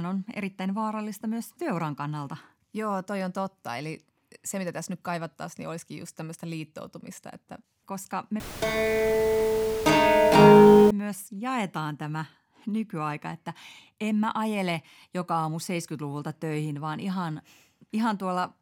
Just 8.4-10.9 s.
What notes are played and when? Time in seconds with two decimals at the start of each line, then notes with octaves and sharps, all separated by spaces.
8.62 A3
9.86 G#3 A3 D#4
10.32 F2 D#3 G#3 A#5